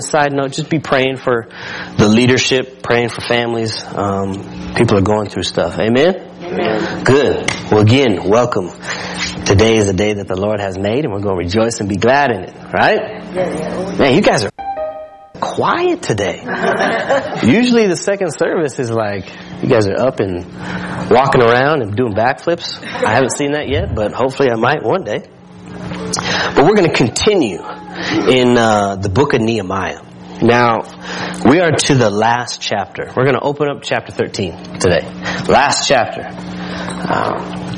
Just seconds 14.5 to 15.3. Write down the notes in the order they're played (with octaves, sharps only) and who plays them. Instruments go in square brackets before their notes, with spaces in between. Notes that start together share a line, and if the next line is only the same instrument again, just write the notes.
[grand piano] G5
D#5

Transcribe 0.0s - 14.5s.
a side note, just be praying for the leadership, praying for families. Um, people are going through stuff. Amen? Amen? Good. Well again, welcome. Today is the day that the Lord has made and we're going to rejoice and be glad in it. Right? Man, you guys are